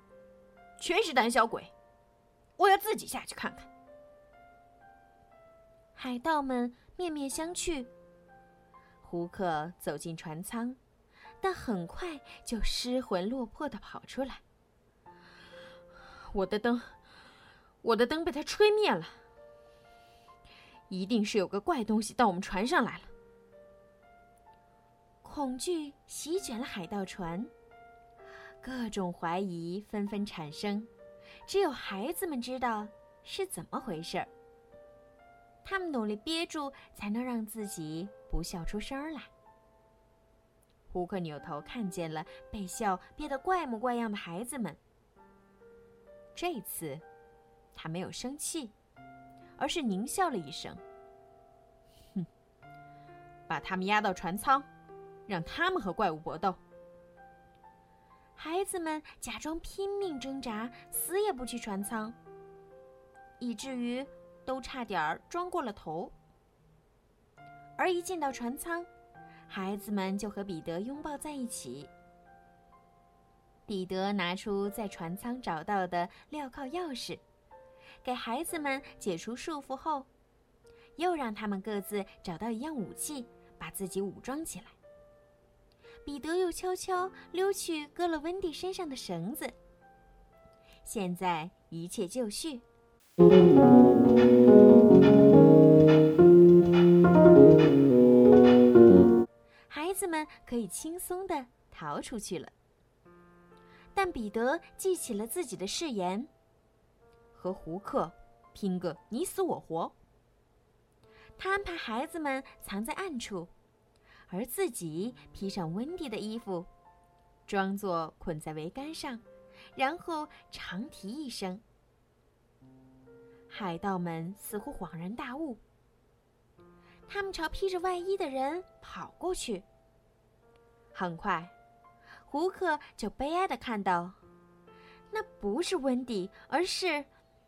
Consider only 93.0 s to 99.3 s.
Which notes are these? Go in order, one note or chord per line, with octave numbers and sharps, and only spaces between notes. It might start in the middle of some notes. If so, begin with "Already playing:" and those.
F3 G#4
F#3 G#4
F3 F#4
C#3
C#4
C#3 B3
B2
B2
A#2
B2 A#3
G#3
A#3
C#3 F#3
G#3
G#3
D#3 C#4
F3 F4
F3
F4
D#4
F4
C#3 G#4
D#3
C#3
B2
G#4
F#4
A#2 F4
F#2
A#3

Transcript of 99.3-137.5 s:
孩子们可以轻松的逃出去了。但彼得记起了自己的誓言：和胡克拼个你死我活。他安排孩子们藏在暗处，而自己披上温蒂的衣服，装作捆在桅杆上，然后长啼一声。海盗们似乎恍然大悟，他们朝披着外衣的人跑过去。很快，胡克就悲哀的看到，那不是温迪，而是